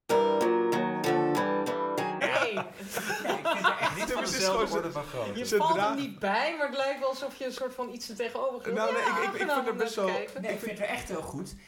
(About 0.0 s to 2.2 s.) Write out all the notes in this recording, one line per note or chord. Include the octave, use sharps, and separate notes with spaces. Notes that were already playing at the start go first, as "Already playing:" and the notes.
G2 E3 G3 A#4
A#2 F#3
D#2 D#3 F#3
D#2 D3 F3 A4
G2 E3 G3
G2 E3 G3
D#3 F#3 G#4